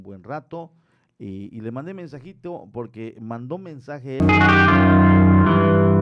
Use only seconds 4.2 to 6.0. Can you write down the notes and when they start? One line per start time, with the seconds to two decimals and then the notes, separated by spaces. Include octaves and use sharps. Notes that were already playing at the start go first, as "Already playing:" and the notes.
Already playing: F#2 D#3
4.29 G#4
4.41 F#4
4.49 G4
4.68 F#2 D#3 F4
5.44 G2 E3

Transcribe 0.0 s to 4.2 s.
buen rato y, y, le mandé mensajito porque mandó mensaje